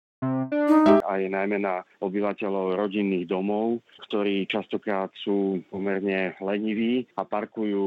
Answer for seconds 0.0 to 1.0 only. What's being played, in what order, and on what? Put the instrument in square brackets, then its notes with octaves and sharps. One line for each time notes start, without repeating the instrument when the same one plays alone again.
[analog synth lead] C3
D4
[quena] D#4
[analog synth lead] G#3 [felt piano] G4 E5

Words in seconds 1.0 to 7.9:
aj najmä na obyvateľov rodinných domov, ktorí častokrát sú pomerne leniví a parkujú